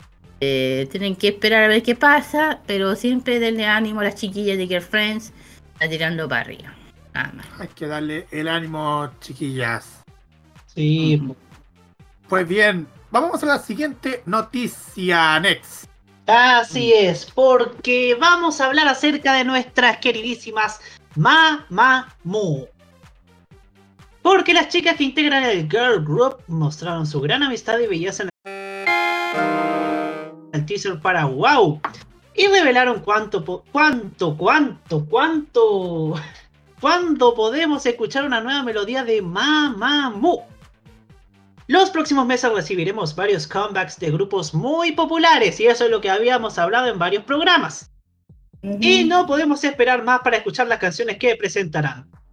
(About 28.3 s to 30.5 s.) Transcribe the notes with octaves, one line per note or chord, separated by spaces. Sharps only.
G3
F4 G#5 C7
D#3 E3 G3 D#4 F4 A4 F5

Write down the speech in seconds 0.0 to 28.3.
Eh, tienen que esperar a ver qué pasa, pero siempre denle ánimo a las chiquillas de Girlfriends, está tirando para arriba. Nada más. Hay que darle el ánimo, chiquillas. Sí. Pues bien, vamos a la siguiente noticia, Next. Así es, porque vamos a hablar acerca de nuestras queridísimas Mamamoo. Porque las chicas que integran el Girl Group mostraron su gran amistad y belleza en